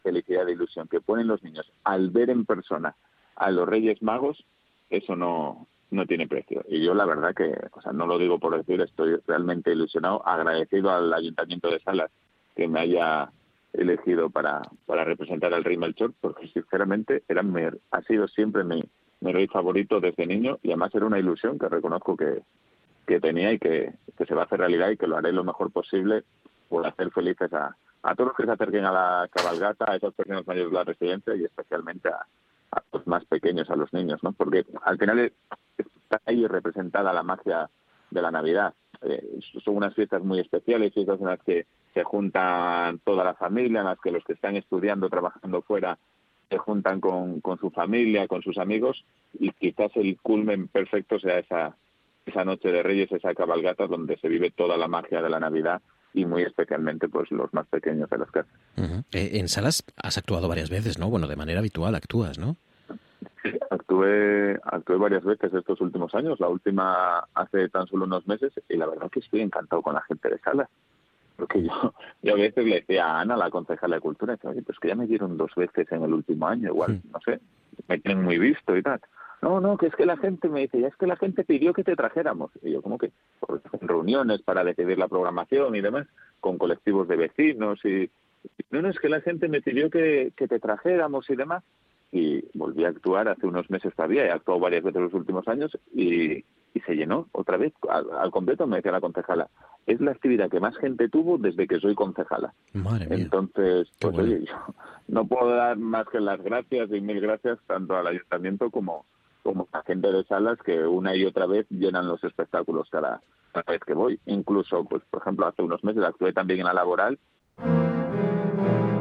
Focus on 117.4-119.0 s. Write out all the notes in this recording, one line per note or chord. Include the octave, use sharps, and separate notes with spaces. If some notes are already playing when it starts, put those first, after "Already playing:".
F2 E3 A#3 C4
C3 E3 F3 G3 G#3
A#2 D3 E3 F3 G3 G#3